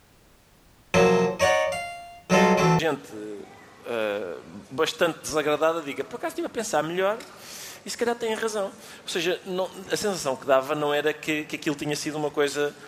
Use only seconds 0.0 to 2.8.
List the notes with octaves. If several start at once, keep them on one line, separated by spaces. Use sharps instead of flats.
C3 F3 F#3 A#3 E4
D#4 C#5 D5 F#5
F5
B1 F#3 G3 D#4 F4 A4
D2 E3 A3 C4